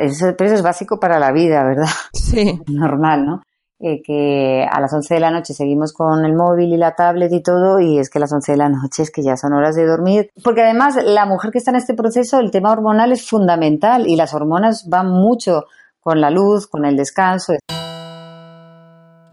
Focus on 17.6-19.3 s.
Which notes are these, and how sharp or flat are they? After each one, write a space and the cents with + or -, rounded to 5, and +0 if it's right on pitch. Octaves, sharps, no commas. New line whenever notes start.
E3 +0 G5 +0 B5 -30